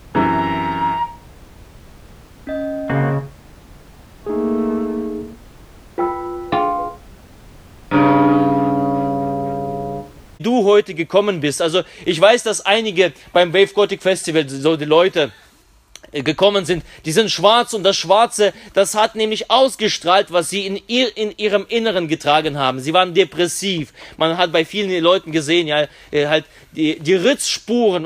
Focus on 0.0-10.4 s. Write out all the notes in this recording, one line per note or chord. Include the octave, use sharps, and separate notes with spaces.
F#2 C3 E3 A#5
C#4 D#5
C#3 A#3 C4 F#4
A3 A#3 D#4 G#4
F4 B4 G5 E6
F4 G#4 G5
G2 C#3